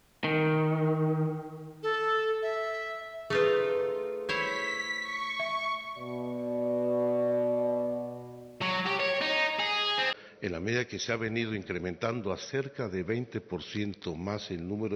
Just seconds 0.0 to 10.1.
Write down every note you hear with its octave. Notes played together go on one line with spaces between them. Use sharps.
D#3
A4
E5
A3 D#4 F4 G#4 B4
E4 C5 C#5 B6
C#6
E5
B2 D5
F#3
G4
C#5
D#4
G#4
C4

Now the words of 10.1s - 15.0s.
en la medida que se ha venido incrementando a cerca de 20% más el número